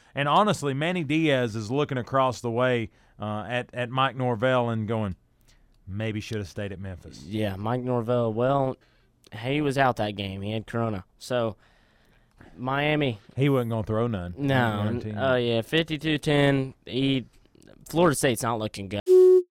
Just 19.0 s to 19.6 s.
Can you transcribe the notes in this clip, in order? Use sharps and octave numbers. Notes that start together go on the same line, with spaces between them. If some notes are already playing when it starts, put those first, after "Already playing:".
F#4